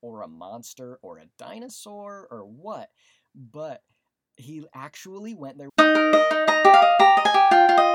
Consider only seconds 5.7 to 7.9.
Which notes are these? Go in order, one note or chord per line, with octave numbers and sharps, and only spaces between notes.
D#4 D#6
A#4
D#5
D#4
D#5 A#5
G4
F5
D#5
G4 A#5
D#5
G#5
G4
F4 G5
F4
D#5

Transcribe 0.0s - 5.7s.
or a monster or a dinosaur or what. But he actually went there